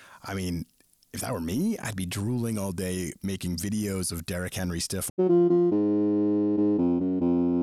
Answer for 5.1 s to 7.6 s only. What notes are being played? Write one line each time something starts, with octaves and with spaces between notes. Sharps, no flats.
F#3
F3
F3
G#2
G#2
F2
F#2
F2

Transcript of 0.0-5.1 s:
I mean, if that were me, I'd be drooling all day making videos of Derrick Henry stiff